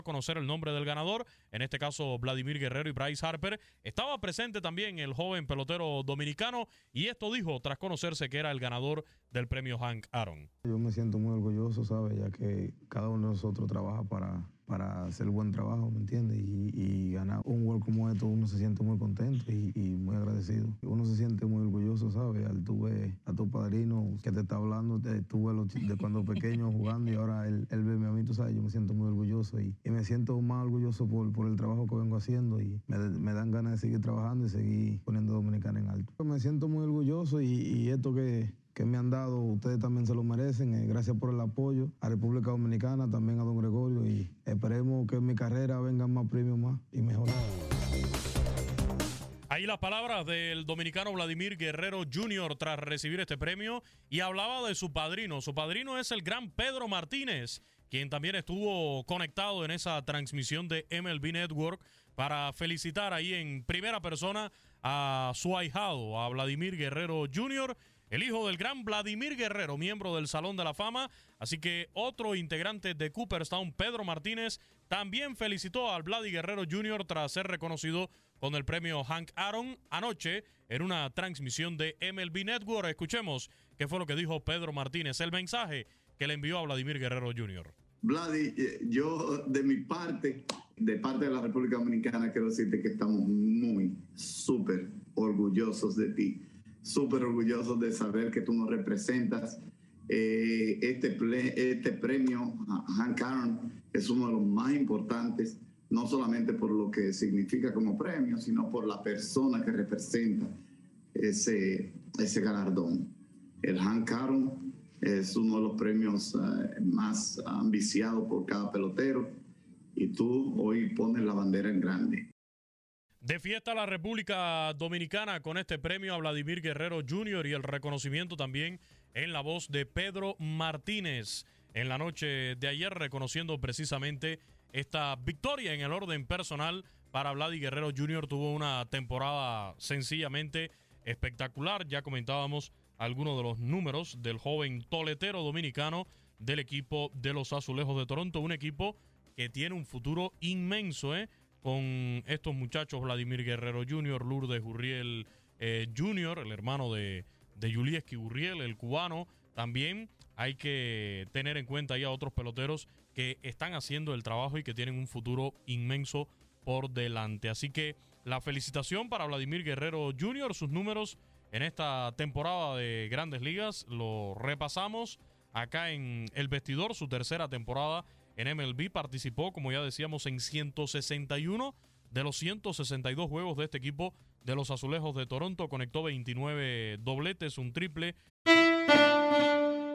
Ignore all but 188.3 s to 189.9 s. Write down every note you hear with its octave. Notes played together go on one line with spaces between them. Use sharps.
E4
D4
D4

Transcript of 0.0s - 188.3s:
a conocer el nombre del ganador, en este caso Vladimir Guerrero y Bryce Harper. Estaba presente también el joven pelotero dominicano y esto dijo tras conocerse que era el ganador del premio Hank Aaron. Yo me siento muy orgulloso, ¿sabes? Ya que cada uno de nosotros trabaja para, para hacer buen trabajo, ¿me entiendes? Y, ganar un gol como esto, uno se siente muy contento y, muy agradecido. Uno se siente muy orgulloso, ¿sabes? Al tú a tu padrino que te está hablando, tú de cuando pequeño jugando y ahora él, él ve a mí, tú sabes, yo me siento muy orgulloso y, me siento más orgulloso por, el trabajo que vengo haciendo y me, me, dan ganas de seguir trabajando y seguir poniendo Dominicana en alto. Me siento muy orgulloso y, esto que, que me han dado, ustedes también se lo merecen. Eh, gracias por el apoyo a República Dominicana, también a don Gregorio y esperemos que en mi carrera vengan más premios más y mejor. Ahí las palabras del dominicano Vladimir Guerrero Jr. tras recibir este premio y hablaba de su padrino. Su padrino es el gran Pedro Martínez, quien también estuvo conectado en esa transmisión de MLB Network para felicitar ahí en primera persona a su ahijado, a Vladimir Guerrero Jr., el hijo del gran Vladimir Guerrero, miembro del Salón de la Fama. Así que otro integrante de Cooperstown, Pedro Martínez, también felicitó al Vladimir Guerrero Jr. tras ser reconocido con el premio Hank Aaron anoche en una transmisión de MLB Network. Escuchemos qué fue lo que dijo Pedro Martínez, el mensaje que le envió a Vladimir Guerrero Jr. Vladi, eh, yo de mi parte, de parte de la República Dominicana, quiero decirte que estamos muy, súper orgullosos de ti, súper orgullosos de saber que tú nos representas. Eh, este, este premio, Hank Aaron, es uno de los más importantes no solamente por lo que significa como premio, sino por la persona que representa ese, ese galardón. El Hank Aaron es uno de los premios eh, más ambiciados por cada pelotero y tú hoy pones la bandera en grande. De fiesta la República Dominicana con este premio a Vladimir Guerrero Jr. y el reconocimiento también en la voz de Pedro Martínez en la noche de ayer, reconociendo precisamente esta victoria en el orden personal para Vladi Guerrero Jr. Tuvo una temporada sencillamente espectacular. Ya comentábamos algunos de los números del joven toletero dominicano del equipo de los Azulejos de Toronto. Un equipo que tiene un futuro inmenso ¿eh? Con estos muchachos Vladimir Guerrero Jr., Lourdes Urriel eh, Jr., el hermano de, de Julieski Urriel, el cubano. También hay que tener en cuenta ahí a otros peloteros que están haciendo el trabajo y que tienen un futuro inmenso por delante. Así que la felicitación para Vladimir Guerrero Jr., sus números en esta temporada de grandes ligas, lo repasamos acá en El Vestidor, su tercera temporada en MLB, participó, como ya decíamos, en 161 de los 162 juegos de este equipo de los Azulejos de Toronto. Conectó 29 dobletes, un triple,